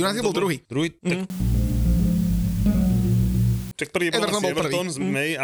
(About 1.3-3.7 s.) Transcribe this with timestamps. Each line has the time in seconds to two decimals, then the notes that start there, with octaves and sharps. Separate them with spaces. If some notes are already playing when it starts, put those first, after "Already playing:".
Already playing: F#3
1.40 A#1
1.54 G#2
1.70 A#1
1.85 G#1 F3
1.99 G#2
2.15 G#2
2.29 G#1
2.44 G#1
2.59 G#1
2.66 G#3
2.74 B1 F#3
2.90 A#2
3.05 A#2
3.19 B1
3.34 A#2